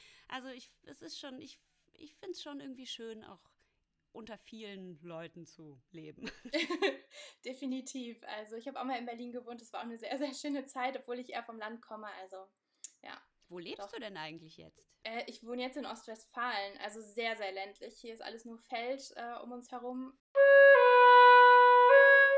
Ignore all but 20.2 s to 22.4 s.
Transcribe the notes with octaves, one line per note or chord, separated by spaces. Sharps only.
C#5
B4
C#5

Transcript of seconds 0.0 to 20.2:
Also ich, es ist schon, ich ich finde es schon irgendwie schön, auch unter vielen Leuten zu leben. Definitiv. Also ich habe auch mal in Berlin gewohnt. Es war auch eine sehr, sehr schöne Zeit, obwohl ich eher vom Land komme. Also ja. Wo lebst doch. du denn eigentlich jetzt? Äh, ich wohne jetzt in Ostwestfalen, also sehr, sehr ländlich. Hier ist alles nur Feld äh, um uns herum.